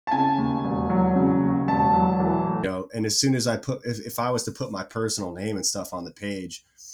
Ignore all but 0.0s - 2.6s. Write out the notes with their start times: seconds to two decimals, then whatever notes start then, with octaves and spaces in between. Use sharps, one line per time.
0.07 A5
0.11 C#3 G#5
0.38 D#2
0.64 E1
0.90 F#3
1.15 C#3
1.42 D#2
1.68 E1 A5
1.94 F#3
2.20 E3
2.46 A2